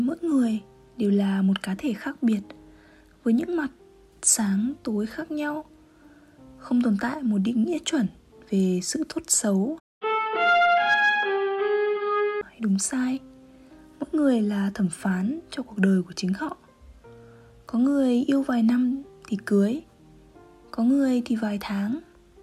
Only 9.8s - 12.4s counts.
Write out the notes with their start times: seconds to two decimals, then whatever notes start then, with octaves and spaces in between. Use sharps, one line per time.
10.03 A4
10.36 F5
10.80 G#5
11.26 G4
11.59 G#4
11.99 G#4